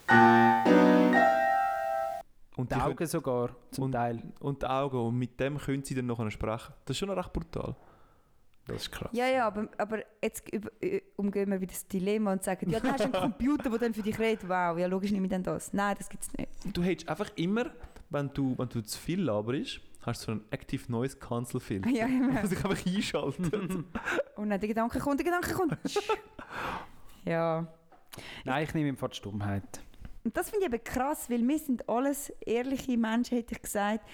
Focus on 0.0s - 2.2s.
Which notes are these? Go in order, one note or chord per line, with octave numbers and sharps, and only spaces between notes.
A#2 G5 A5 F#6 A#6
F#3 B3 D4 D#4
E5 F5 G5 A#6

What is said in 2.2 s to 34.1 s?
Und Die die Augen können, sogar, zum Und- Teil. und die Augen. Und mit dem können sie dann noch sprechen. Das ist schon recht brutal. Das ist krass. Ja, ja, aber, aber jetzt über, äh, umgehen wir wieder das Dilemma und sagen, ja, dann hast du einen Computer, der dann für dich redet. Wow, ja, logisch nehme ich dann das. Nein, das gibt es nicht. Du hättest einfach immer, wenn du, wenn du zu viel laberst, hast du so einen Active Noise Cancel Filter. Ja, immer. Der sich einfach einschaltet. Und dann der Gedanke kommt, der Gedanke kommt. ja. Nein, ich nehme ihm die Stummheit. Und das finde ich eben krass, weil wir sind alles ehrliche Menschen, hätte ich gesagt.